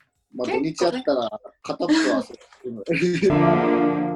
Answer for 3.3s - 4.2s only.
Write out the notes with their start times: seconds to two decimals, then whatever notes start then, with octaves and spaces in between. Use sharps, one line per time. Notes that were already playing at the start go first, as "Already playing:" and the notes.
Already playing: D3 F3 A#3 E5
3.43 E5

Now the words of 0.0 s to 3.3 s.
まあ、土日あったら片っぽは